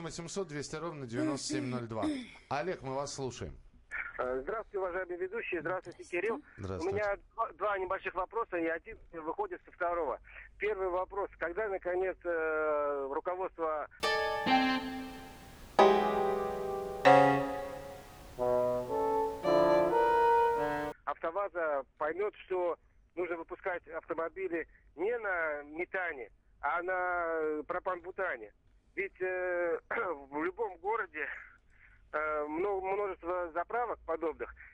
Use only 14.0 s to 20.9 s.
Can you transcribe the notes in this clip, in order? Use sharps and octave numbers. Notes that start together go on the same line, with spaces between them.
A4 D5 D#5 G#5
C4 C5 G5 A5
E3 F#3 G#3 G4
C#3 C5 C#5 F#5
B2
C#4 A4
D3 F3 E4 D5
A#4 B4
D3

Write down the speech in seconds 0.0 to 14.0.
800 200 ровно 9702. Олег, мы вас слушаем. Э, Здравствуйте, уважаемые ведущие. Здравствуйте, Кирилл. Здравствуйте. У меня два, два небольших вопроса, и один выходит со второго. Первый вопрос. Когда, наконец, э, руководство